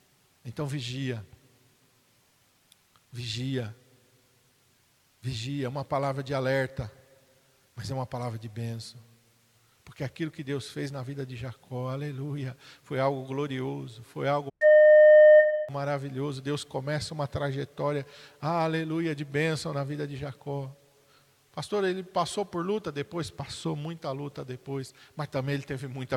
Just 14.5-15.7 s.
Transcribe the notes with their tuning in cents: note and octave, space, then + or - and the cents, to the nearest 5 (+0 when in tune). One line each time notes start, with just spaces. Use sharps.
D#5 -35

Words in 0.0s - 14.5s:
Então vigia. Vigia. Vigia, é uma palavra de alerta, mas é uma palavra de bênção. Porque aquilo que Deus fez na vida de Jacó, aleluia, foi algo glorioso, foi algo